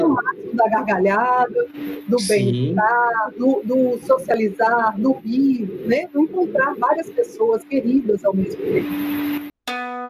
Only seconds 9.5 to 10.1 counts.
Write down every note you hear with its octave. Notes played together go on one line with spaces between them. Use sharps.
B3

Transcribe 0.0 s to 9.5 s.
mais da gargalhada, do bem-estar, do, do, socializar, do rir, né? do encontrar várias pessoas queridas ao mesmo tempo.